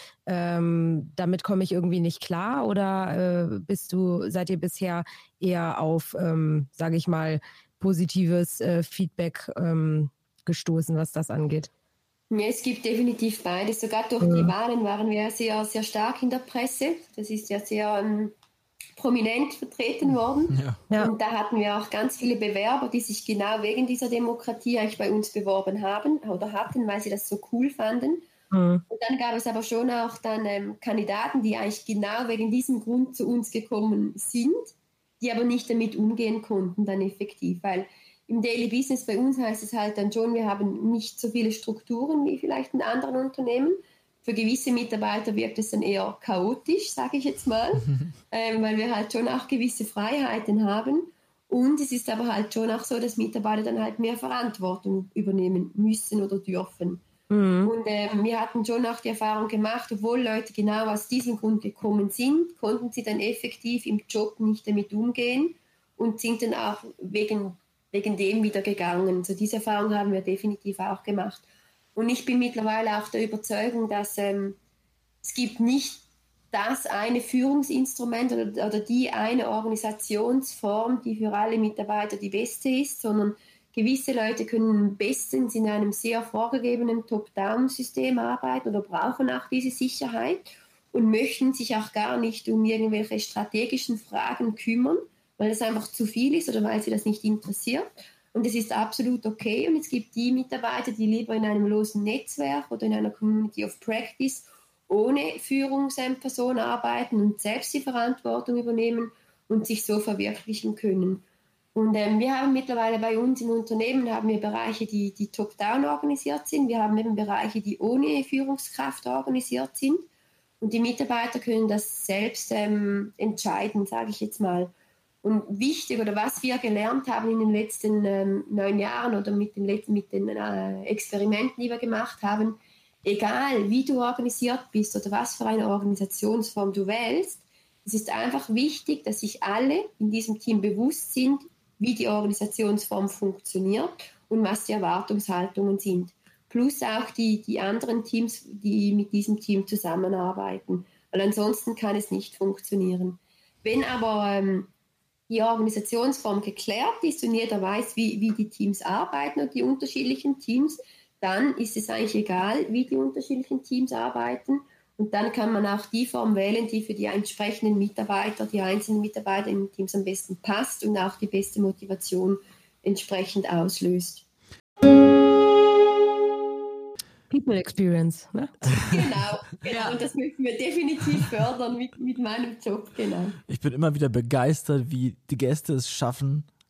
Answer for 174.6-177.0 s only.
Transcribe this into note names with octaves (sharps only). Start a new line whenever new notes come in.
C#4 G#4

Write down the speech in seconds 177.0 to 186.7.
People Experience, ne? Genau, genau. Ja. Und das möchten wir definitiv fördern mit, mit meinem Job, genau. Ich bin immer wieder begeistert, wie die Gäste es schaffen,